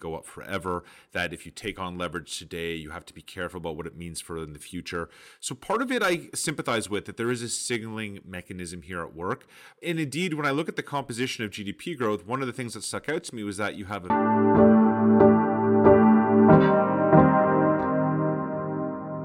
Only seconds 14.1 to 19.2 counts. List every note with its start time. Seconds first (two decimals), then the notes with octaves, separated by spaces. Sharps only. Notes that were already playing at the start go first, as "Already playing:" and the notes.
Already playing: A2 A3 D4 G4
14.54 A2 A3 D4 G4 D5
15.19 A2 A3 D4 G4 D5
15.84 A2 A3 D4 G4 D5
16.49 D#3 G3 C4
17.13 D#3 G3 C4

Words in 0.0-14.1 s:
go up forever, that if you take on leverage today, you have to be careful about what it means for in the future. So part of it I sympathize with that there is a signaling mechanism here at work. And indeed, when I look at the composition of GDP growth, one of the things that stuck out to me was that you have a